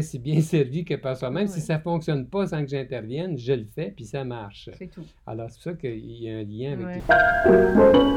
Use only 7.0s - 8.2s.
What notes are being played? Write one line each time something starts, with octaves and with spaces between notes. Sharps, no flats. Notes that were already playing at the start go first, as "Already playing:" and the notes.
E5 F5 F6 G6 G#6
F#3 A#3 F#4 G4 E5
G#3 C#4 A4 C5
C#4 B4 F#7